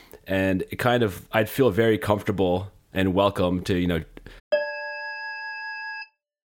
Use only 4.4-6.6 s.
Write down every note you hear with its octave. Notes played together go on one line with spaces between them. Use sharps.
D5 A5 G#6